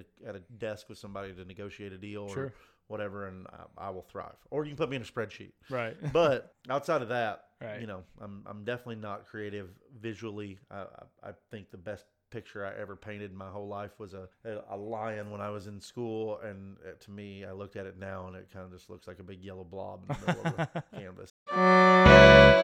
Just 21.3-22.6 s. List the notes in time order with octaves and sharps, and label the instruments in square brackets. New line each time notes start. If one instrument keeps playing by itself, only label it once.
[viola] F#3 D5
[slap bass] C#2 [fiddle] E4 C#5 [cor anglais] B4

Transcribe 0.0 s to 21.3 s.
a, at a desk with somebody to negotiate a deal Sure. or whatever, and I, I will thrive. Or you can put me in a spreadsheet. Right. But outside of that, Right. you know, I'm I'm definitely not creative visually. I I, I think the best picture I ever painted in my whole life was a, a lion when I was in school. And uh, to me, I looked at it now and it kind of just looks like a big yellow blob in the middle of the canvas.